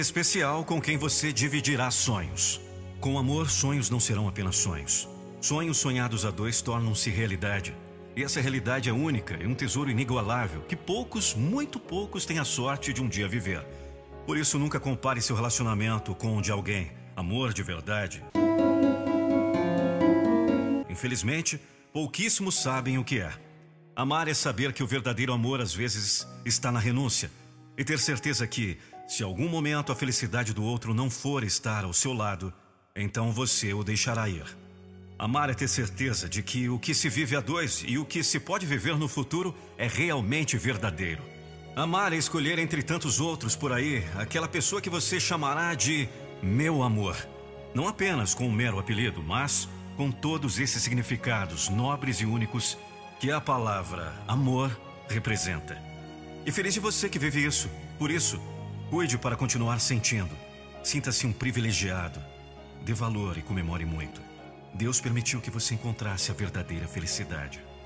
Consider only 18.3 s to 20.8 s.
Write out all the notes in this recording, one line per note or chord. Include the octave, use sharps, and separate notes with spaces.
E4
C#4
C#4
E4
C#4
F3
C#4
E4
A#3
C#4